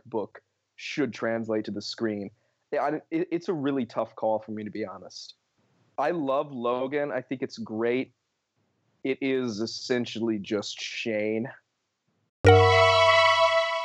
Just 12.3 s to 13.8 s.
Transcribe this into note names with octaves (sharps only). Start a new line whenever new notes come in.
G2 A#4 E5 F#5 B5 C#6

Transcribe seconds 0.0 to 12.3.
book should translate to the screen. Yeah, I- it- it's a really tough call for me to be honest. I love Logan. I think it's great. It is essentially just Shane.